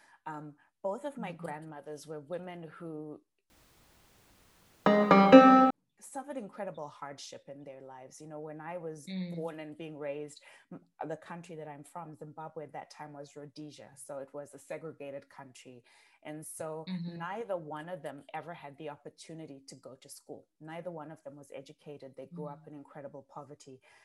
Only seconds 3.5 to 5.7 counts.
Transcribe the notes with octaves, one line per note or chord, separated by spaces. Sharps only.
G#3
G3
C4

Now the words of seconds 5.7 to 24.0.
suffered incredible hardship in their lives. You know, when I was mm. born and being raised, the country that I'm from, Zimbabwe, at that time was Rhodesia. So it was a segregated country. And so mm-hmm. neither one of them ever had the opportunity to go to school. Neither one of them was educated. They grew mm. up in incredible poverty.